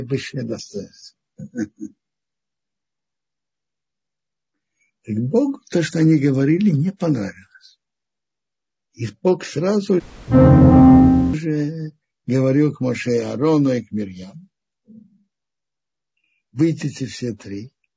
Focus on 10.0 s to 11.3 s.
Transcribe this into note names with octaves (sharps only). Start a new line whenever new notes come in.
F1 D#2 C#3 C4
C4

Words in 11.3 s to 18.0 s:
же говорил к Моше Арону и к Мирьям, выйдите все три,